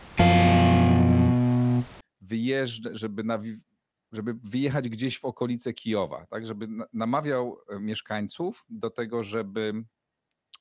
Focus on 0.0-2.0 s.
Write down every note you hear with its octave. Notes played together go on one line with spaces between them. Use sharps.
F#2 B2 F3 F5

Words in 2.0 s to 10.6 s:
wyjeżdżać, żeby żeby wyjechać gdzieś w okolice Kijowa, tak, żeby namawiał mieszkańców do tego, żeby